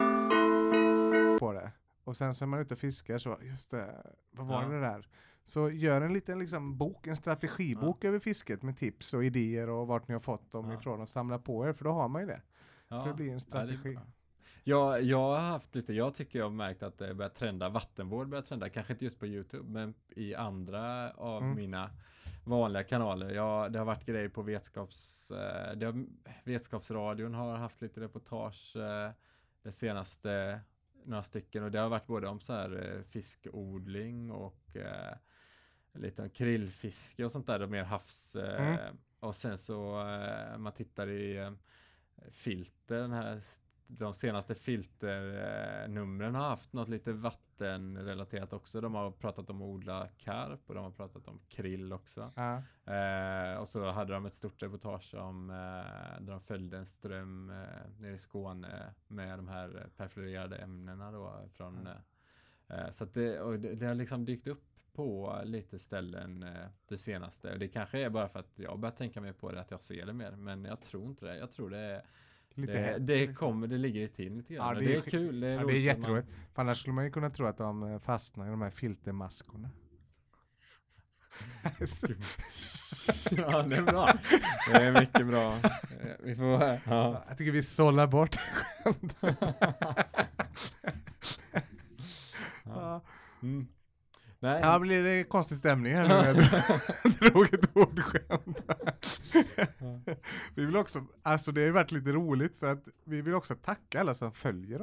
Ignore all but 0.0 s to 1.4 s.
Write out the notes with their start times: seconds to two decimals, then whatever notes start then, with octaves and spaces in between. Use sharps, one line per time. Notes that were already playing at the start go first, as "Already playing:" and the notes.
Already playing: A3 C4 G4 D6
0.30 A3 E4 A4 C6
0.71 A3 E4 A4
1.11 A3 E4 A4